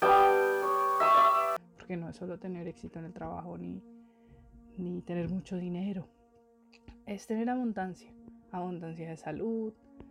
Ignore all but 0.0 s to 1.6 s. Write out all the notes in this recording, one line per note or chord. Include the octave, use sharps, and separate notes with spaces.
G3 B3 G5 A5
C#5
E5 C#6 D#6
D5 E5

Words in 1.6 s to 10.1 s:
Porque no es solo tener éxito en el trabajo ni, ni tener mucho dinero. Es tener abundancia. Abundancia de salud.